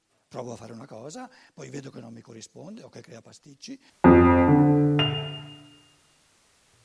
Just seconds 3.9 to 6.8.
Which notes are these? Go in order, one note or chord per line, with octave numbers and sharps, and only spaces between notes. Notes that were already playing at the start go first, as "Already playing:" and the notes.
F2
D3
F7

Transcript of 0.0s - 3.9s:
Provo a fare una cosa, poi vedo che non mi corrisponde o che crea pasticci,